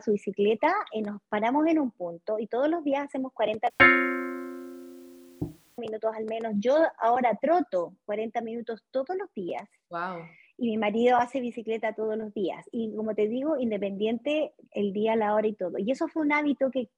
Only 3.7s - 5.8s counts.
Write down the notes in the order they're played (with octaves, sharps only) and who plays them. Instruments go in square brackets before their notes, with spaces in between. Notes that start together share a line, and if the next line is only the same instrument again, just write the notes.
[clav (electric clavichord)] C4 F4 C#5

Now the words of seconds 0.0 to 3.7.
su bicicleta y nos paramos en un punto y todos los días hacemos 40